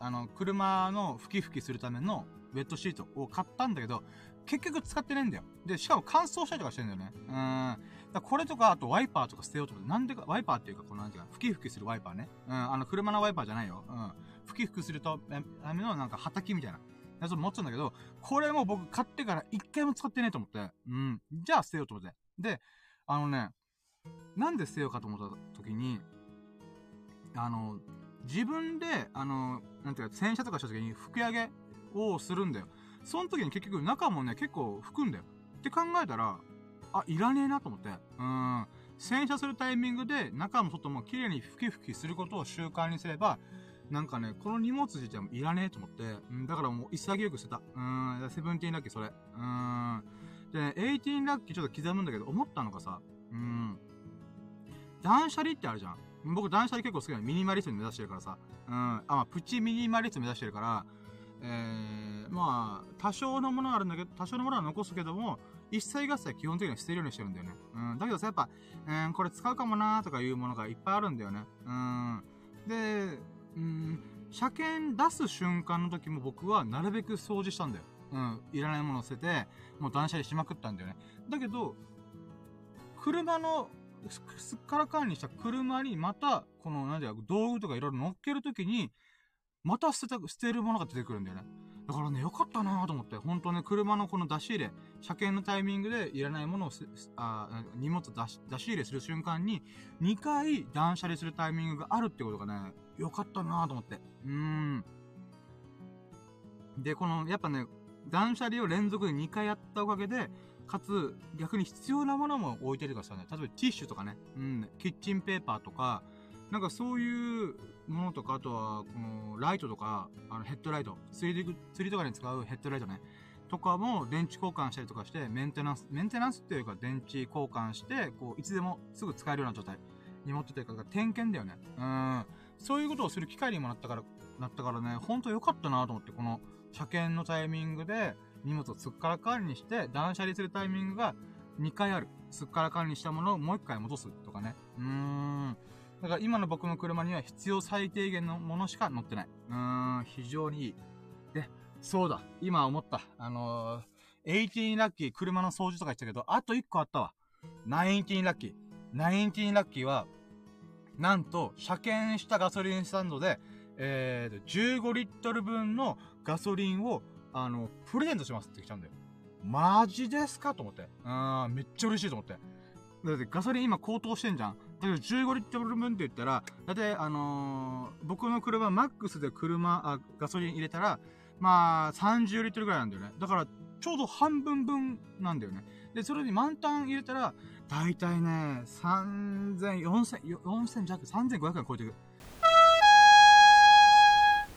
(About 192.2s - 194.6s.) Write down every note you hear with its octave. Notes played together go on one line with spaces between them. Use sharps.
E5
G#5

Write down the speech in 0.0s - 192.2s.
あの、車の拭き拭きするための、ウェットシートを買ったんだけど、結局使ってないんだよ。で、しかも乾燥したりとかしてんだよね。うん。だこれとか、あとワイパーとか捨てようと思って。なんでか、ワイパーっていうか、このなんていうか、吹き吹きするワイパーね。うん。あの、車のワイパーじゃないよ。うん。吹き吹きすると、ためのなんか、畑みたいな。やつを持ってたんだけど、これも僕買ってから一回も使ってねえと思って。うん。じゃあ捨てようと思って。で、あのね、なんで捨てようかと思った時に、あの、自分で、あの、なんていうか、洗車とかした時に拭き上げをするんだよ。その時に結局中もね、結構拭くんだよ。って考えたら、あ、いらねえなと思って。うん。洗車するタイミングで中も外も綺麗に拭き拭きすることを習慣にすれば、なんかね、この荷物自体もいらねえと思って、うん、だからもう潔く捨てた。うん、セブンティーンラッキーそれ。うん。でね、エイティーンラッキーちょっと刻むんだけど、思ったのがさ、うん。断捨離ってあるじゃん。僕断捨離結構好きなの。ミニマリスト目指してるからさ。うん。あ、まあ、プチミニマリスト目指してるから、えー、まあ、多少のものはあるんだけど、多少のものは残すけども、一切合切基本的には捨てるようにしてるんだよね。うん。だけどさ、やっぱ、うん、これ使うかもなーとかいうものがいっぱいあるんだよね。うん。で、うん、車検出す瞬間の時も僕はなるべく掃除したんだよ。うん。いらないものを捨てて、もう断捨離しまくったんだよね。だけど、車のすっからかんにした車にまた、この、なんだよ、道具とかいろいろ乗っけるときに、また捨てた、捨てるものが出てくるんだよね。だからね、よかったなと思って、本当ね、車のこの出し入れ、車検のタイミングでいらないものをあ、荷物出し、出し入れする瞬間に、2回断捨離するタイミングがあるってことがね、よかったなと思って。うーん。で、この、やっぱね、断捨離を連続で2回やったおかげで、かつ、逆に必要なものも置いてるからさね。例えばティッシュとかね。うん。キッチンペーパーとか、なんかそういうものとか、あとは、この、ライトとか、あの、ヘッドライト。釣り、釣りとかに使うヘッドライトね。とかも電池交換したりとかして、メンテナンス、メンテナンスっていうか電池交換して、こう、いつでもすぐ使えるような状態に持っててから、点検だよね。うん。そういうことをする機会にもなったから、なったからね、ほんと良かったなと思って、この、車検のタイミングで、荷物をすっからかんにして、断捨離するタイミングが 2回ある。すっからかんにしたものをもう1回戻すとかね。うーん。だから今の僕の車には必要最低限のものしか乗ってない。うーん、非常にいい。で、そうだ。今思った。あのー、18ラッキー車の掃除とか言ったけど、あと1個あったわ。19ラッキー。19ラッキーは、なんと、車検したガソリンスタンドで、えー、15リットル分のガソリンを あの、プレゼントしますって来たんだよ。マジですか？と思って。うん、めっちゃ嬉しいと思って。だってガソリン今高騰してんじゃん。だけど15リットル分って言ったら、だってあのー、僕の車マックスで車、あ、ガソリン入れたら、まあ、30リットルぐらいなんだよね。だから、ちょうど半分分なんだよね。で、それに満タン入れたら、だいたいね、3000、4000、4000弱、3500円超えてくる。